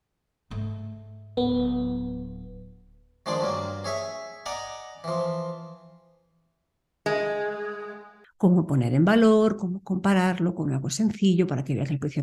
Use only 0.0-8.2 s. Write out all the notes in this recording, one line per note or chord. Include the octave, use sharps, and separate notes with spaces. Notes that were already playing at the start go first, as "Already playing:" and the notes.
G#2 A3
D1 B3
D#3 F3 G#3 D4 G#4 D5
G2 F#3 A#3
G#4 C#5 E5 G#5
D5 D#5 F#5 G#5 A#5
E3 F3
G#3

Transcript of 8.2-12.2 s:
Cómo poner en valor, cómo compararlo con algo sencillo para que veas que el precio